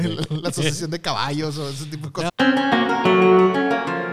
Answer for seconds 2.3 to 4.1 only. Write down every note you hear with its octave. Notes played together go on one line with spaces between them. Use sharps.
C4 C#4
C#4
A#3 F#4
A#4
F#3 A3
F#4
A3
C#4
A#3
F3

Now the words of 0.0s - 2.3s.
la, la asociación de caballos o ese tipo de cosas.